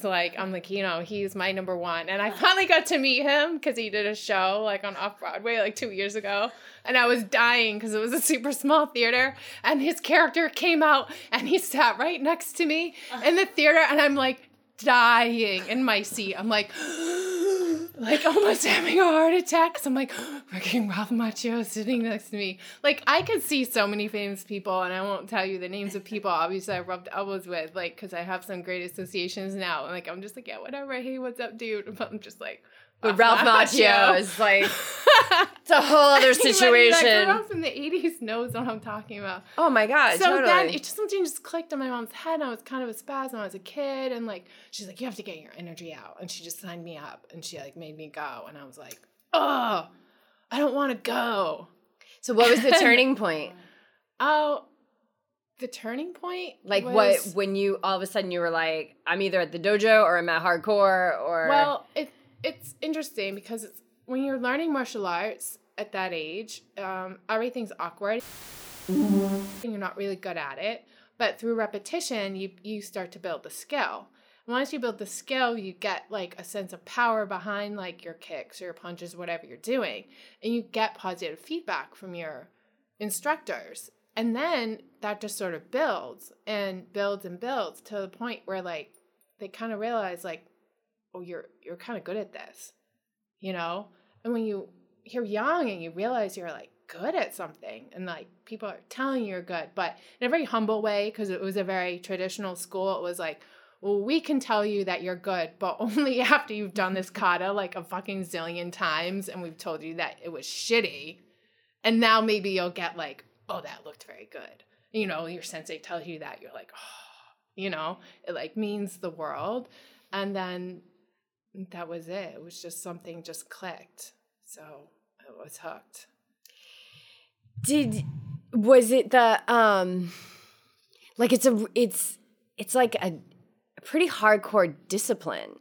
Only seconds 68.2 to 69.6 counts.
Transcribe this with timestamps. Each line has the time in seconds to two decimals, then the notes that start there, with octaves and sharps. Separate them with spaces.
68.88 F#3
68.95 D4
69.02 G#3
69.09 G3